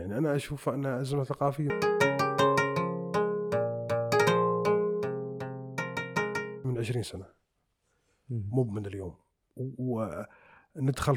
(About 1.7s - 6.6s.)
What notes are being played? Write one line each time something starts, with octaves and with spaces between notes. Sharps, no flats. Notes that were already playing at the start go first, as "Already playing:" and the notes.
Already playing: F3 G#3 A#4
G#4
C#3 A#4
G4
C#3 C5
A#4
F3
G#3
A#2
A#2
G#4
A#4
F3 C5
G#3
C3
C3
F3 A#4
A#4
G#3 A#4
A#4